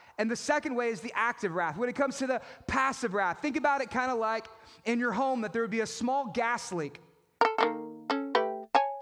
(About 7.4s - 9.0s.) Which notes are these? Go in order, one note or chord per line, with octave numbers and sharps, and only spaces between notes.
A4 A#4
D#3 A#3 A4
C#4 A4
A3 G4 B4
C#5 G#5 A5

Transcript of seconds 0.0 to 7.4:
and the second way is the active wrath. When it comes to the passive wrath, think about it kind of like in your home that there would be a small gas leak.